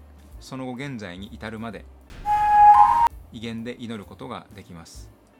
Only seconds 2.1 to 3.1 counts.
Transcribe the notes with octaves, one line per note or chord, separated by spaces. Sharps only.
G#5
C6
A#5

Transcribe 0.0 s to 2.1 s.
その後現在に至るまで